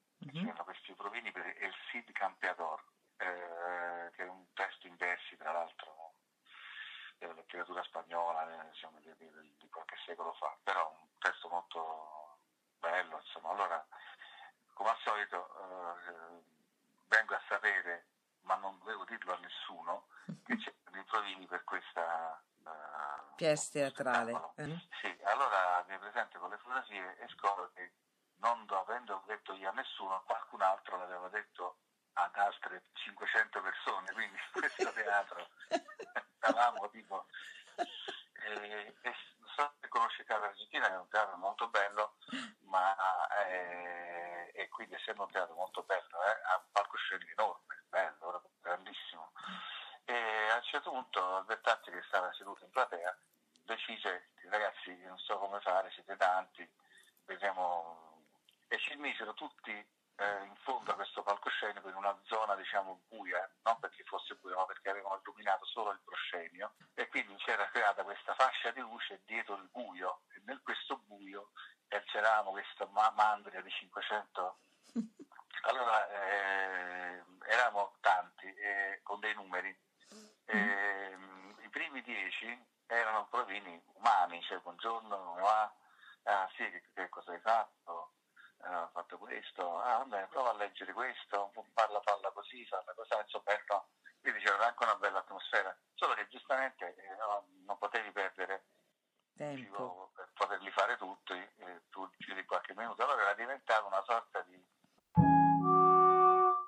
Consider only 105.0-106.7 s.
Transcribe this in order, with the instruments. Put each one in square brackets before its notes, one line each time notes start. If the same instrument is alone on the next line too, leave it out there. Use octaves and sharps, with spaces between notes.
[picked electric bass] E3 G3 C#4 [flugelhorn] G#5
[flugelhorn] F#4 [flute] D6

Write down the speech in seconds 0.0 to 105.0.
Mhm. c'erano questi provini per El Cid Campeador, eh, che è un testo in versi, tra l'altro, della letteratura spagnola, eh, diciamo, di, di- di qualche secolo fa, però un testo molto bello, insomma. Allora, solito, eh, vengo a sapere, ma non dovevo dirlo a nessuno, che c'erano dei provini per questa... eh, Pièce teatrale. eh? Sì, allora mi presento con le fotografie e scopro che non do- avendo detto io a nessuno, qualcun altro l'aveva detto ad altre 500 persone, quindi in questo teatro stavamo tipo... eh, e non so se conosci il Teatro Argentina, è un teatro molto bello, eh, e quindi essendo un teatro molto bello, eh, ha un palcoscenico enorme, bello, grandissimo. E a un certo punto Albertazzi che stava seduto in platea decise ragazzi non so come fare, siete tanti, vediamo e ci misero tutti eh, in fondo a questo palcoscenico in una zona diciamo buia, non perché fosse buia ma perché avevano illuminato solo il proscenio e quindi c'era creata questa fascia di luce dietro il buio e nel questo buio c'eravamo questa ma- mandria di 500 allora eh, eravamo tanti eh, con dei numeri. Ehm, I primi dieci erano provini umani, cioè buongiorno, come va? Ah sì, che, che cosa hai fatto? Eh, ho fatto questo, ah vabbè, prova a leggere questo, parla, parla così, parla così, insomma, ecco, quindi c'era anche una bella atmosfera, solo che giustamente eh, no, non potevi perdere. Tempo. Per poterli fare tutti, eh, tu minuto, allora era diventato una sorta di